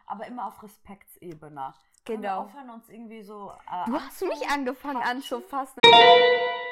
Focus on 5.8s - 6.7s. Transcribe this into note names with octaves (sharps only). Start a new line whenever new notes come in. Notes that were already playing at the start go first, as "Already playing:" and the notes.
A#4
F5
B4